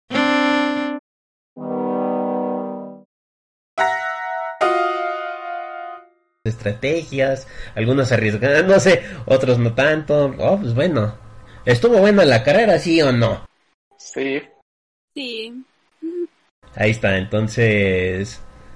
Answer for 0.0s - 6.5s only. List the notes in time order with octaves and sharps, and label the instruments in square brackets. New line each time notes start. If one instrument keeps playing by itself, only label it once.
[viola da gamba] C4 D4
[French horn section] D#3 G3 B3
[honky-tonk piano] E5 F#5 A#5 A#6
F4 F#4 D#5 F5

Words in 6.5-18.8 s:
estrategias, algunos arriesgándose, otros no tanto. Oh, pues bueno, estuvo buena la carrera, sí o no. Sí, Sí, Ahí está, entonces,